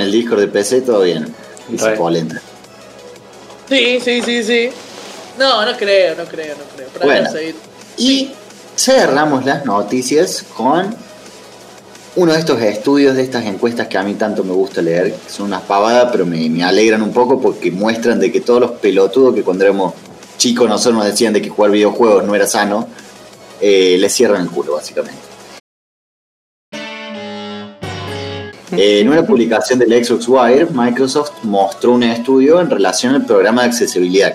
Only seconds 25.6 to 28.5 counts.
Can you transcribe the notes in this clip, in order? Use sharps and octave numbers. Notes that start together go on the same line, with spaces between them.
A3 D4
G#2 G#4
G2 D3 F3 A#3 F#4
A3 C#4 G#4